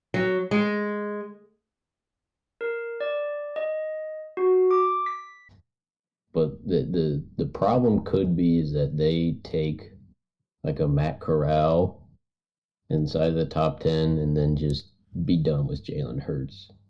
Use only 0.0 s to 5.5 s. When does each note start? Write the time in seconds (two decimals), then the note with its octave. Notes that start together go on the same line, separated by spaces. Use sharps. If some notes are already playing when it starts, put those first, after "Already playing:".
0.14 F#3
0.51 G#3
2.61 A#4
3.00 D5
3.56 D#5
4.37 F#4
4.71 D6
5.06 B6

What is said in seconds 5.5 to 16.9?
but the the the problem could be is that they take like a Matt Corral inside the top ten and then just be done with Jalen Hurts.